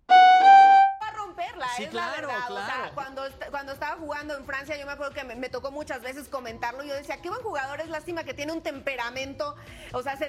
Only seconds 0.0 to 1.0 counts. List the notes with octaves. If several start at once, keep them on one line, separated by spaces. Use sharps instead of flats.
F#5
G5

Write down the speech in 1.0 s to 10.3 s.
a romperla, Sí, es claro, la verdad. O claro. sea, cuando, cuando estaba jugando en Francia, yo me acuerdo que me, me tocó muchas veces comentarlo. Yo decía, qué buen jugador, es lástima que tiene un temperamento. O sea, se